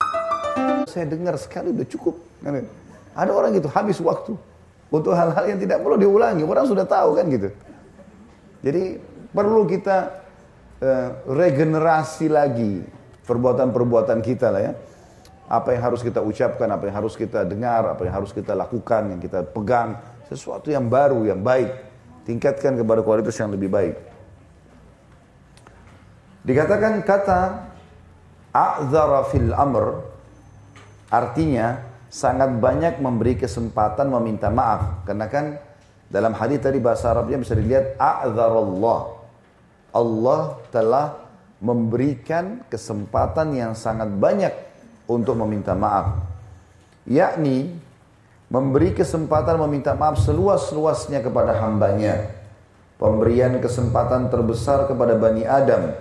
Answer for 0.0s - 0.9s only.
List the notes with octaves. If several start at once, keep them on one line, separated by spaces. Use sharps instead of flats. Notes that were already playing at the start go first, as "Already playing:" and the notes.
D#6
E5
D6
D5
C4
D4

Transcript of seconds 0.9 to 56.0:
saya dengar sekali, udah cukup. Ada orang gitu, habis waktu. Untuk hal-hal yang tidak perlu diulangi. Orang sudah tahu kan gitu. Jadi perlu kita Eh, regenerasi lagi perbuatan-perbuatan kita lah ya. Apa yang harus kita ucapkan, apa yang harus kita dengar, apa yang harus kita lakukan, yang kita pegang. Sesuatu yang baru, yang baik. Tingkatkan kepada kualitas yang lebih baik. Dikatakan kata a'zara fil amr Artinya sangat banyak memberi kesempatan meminta maaf. Karena kan dalam hadis tadi bahasa Arabnya bisa dilihat a'dzarallah. Allah telah memberikan kesempatan yang sangat banyak untuk meminta maaf. Yakni memberi kesempatan meminta maaf seluas-luasnya kepada hambanya. Pemberian kesempatan terbesar kepada Bani Adam